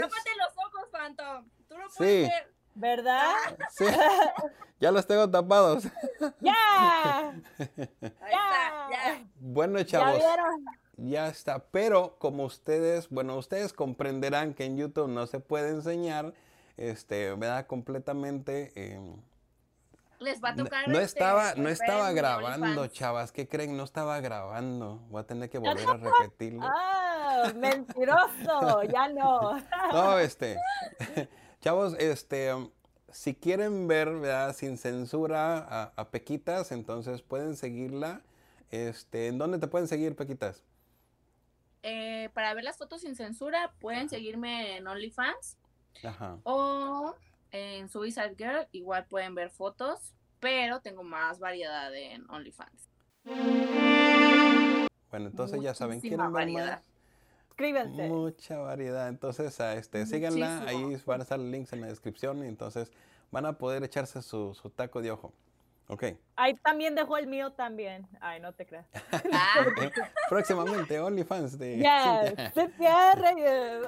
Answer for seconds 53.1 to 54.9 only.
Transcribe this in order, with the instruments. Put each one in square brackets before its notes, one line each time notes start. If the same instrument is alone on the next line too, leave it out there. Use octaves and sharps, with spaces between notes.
[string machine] A#3 C4
[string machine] A#3 C4 [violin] D4